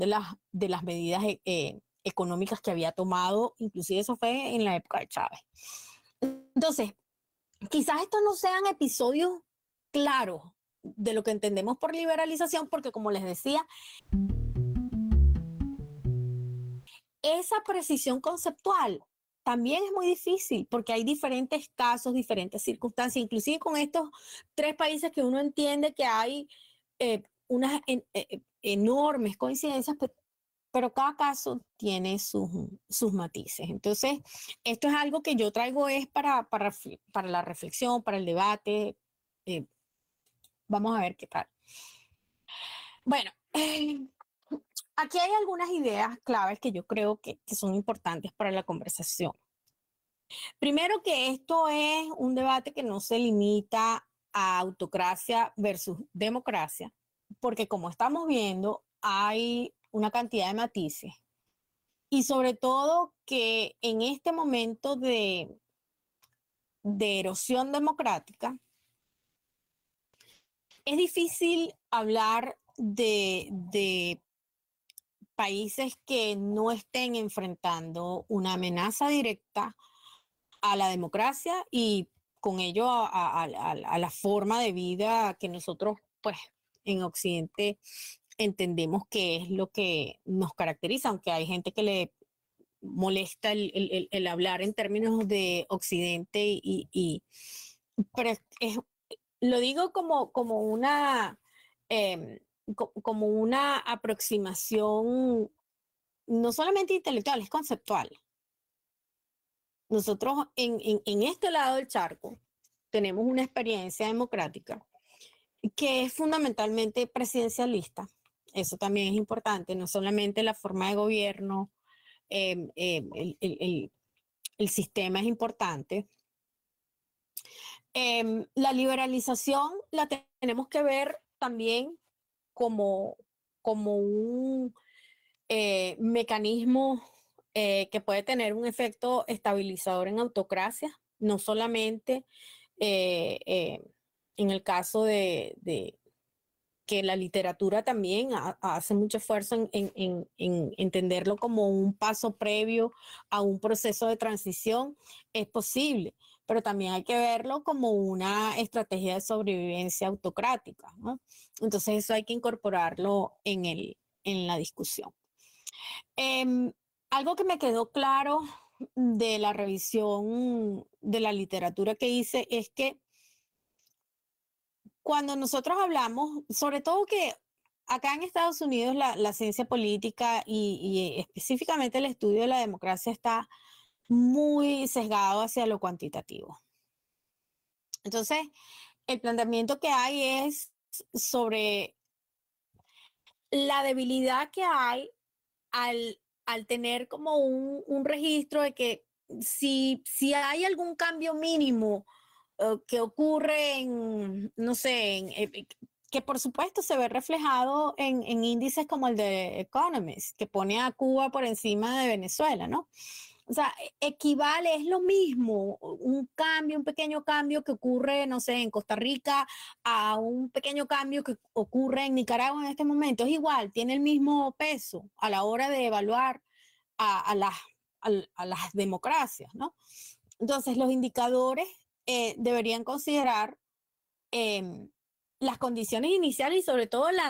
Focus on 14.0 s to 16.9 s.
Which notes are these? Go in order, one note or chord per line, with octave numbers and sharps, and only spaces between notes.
G3
D#1
B2
B3
A3
C#2
E3
C#4
D3
B2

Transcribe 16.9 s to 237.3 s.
esa precisión conceptual también es muy difícil porque hay diferentes casos, diferentes circunstancias, inclusive con estos tres países que uno entiende que hay eh, unas eh, enormes coincidencias, pero cada caso tiene sus, sus matices. Entonces, esto es algo que yo traigo es para, para, para la reflexión, para el debate. Eh, vamos a ver qué tal. Bueno, aquí hay algunas ideas claves que yo creo que, que son importantes para la conversación. Primero que esto es un debate que no se limita a autocracia versus democracia, porque como estamos viendo, hay una cantidad de matices. Y sobre todo que en este momento de, de erosión democrática, es difícil hablar de, de países que no estén enfrentando una amenaza directa a la democracia y con ello a, la forma de vida que nosotros pues en Occidente entendemos que es lo que nos caracteriza, aunque hay gente que le molesta el, hablar en términos de Occidente y, pero lo digo como, como una em, como una aproximación no solamente intelectual, es conceptual. Nosotros en, en este lado del charco tenemos una experiencia democrática que es fundamentalmente presidencialista. Eso también es importante, no solamente la forma de gobierno, em, em, el, sistema es importante. Em, la liberalización la tenemos que ver también como, como un eh, mecanismo eh, que puede tener un efecto estabilizador en autocracia, no solamente eh, en el caso de, que la literatura también hace mucho esfuerzo en, entenderlo como un paso previo a un proceso de transición, es posible, pero también hay que verlo como una estrategia de sobrevivencia autocrática. Entonces eso hay que incorporarlo en, el, en la discusión. Em, algo que me quedó claro de la revisión de la literatura que hice es que cuando nosotros hablamos, sobre todo que acá en Estados Unidos la, ciencia política y, específicamente el estudio de la democracia está muy sesgado hacia lo cuantitativo. Entonces, el planteamiento que hay es sobre la debilidad que hay al, tener como un, registro de que si, si hay algún cambio mínimo que ocurre en, no sé, eh, que por supuesto se ve reflejado en, índices como el de Economist, que pone a Cuba por encima de Venezuela, ¿no? O sea, equivale, es lo mismo, un cambio, un pequeño cambio que ocurre, no sé, en Costa Rica a un pequeño cambio que ocurre en Nicaragua en este momento. Es igual, tiene el mismo peso a la hora de evaluar a, las, a las democracias, ¿no? Entonces, los indicadores eh, deberían considerar em, las condiciones iniciales y sobre todo la